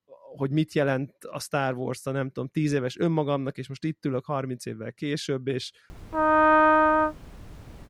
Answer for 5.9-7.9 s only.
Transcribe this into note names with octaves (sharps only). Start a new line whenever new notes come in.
D#4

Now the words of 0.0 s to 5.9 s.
hogy mit jelent a Star Wars, a nem tudom, tíz éves önmagamnak, és most itt ülök 30 évvel később, és,